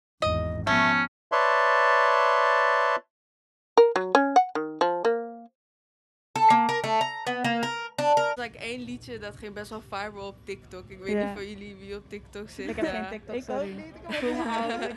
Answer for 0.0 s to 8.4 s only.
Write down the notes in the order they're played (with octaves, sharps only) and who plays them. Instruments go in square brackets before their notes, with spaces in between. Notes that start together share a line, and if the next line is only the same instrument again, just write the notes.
[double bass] G#1 E2 [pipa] D#5
[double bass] F3 B3 [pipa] A3 [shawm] C#4
[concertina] B4 C#5 D5 E5 A5 C6
[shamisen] A#4
F#3
C#4
F#5
D#3
F3
A#3
[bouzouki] A4
A#3
A#4
A3
A#5
B3
A#3
A#4
D4
A#4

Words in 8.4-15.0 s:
like één liedje dat ging best wel viral op TikTok. Ik weet niet van jullie wie op TikTok zit. Ik heb eh. geen TikTok, Ik sorry. ook niet. Ik Ik